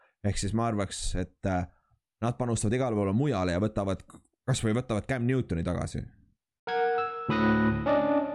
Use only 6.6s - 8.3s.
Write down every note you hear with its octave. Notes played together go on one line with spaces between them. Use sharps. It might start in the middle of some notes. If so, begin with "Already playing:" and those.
A#4 F#5 G#6
E6
D2 A2 B5 D#6 F#6 A#6
C#4 D4 D5 D#5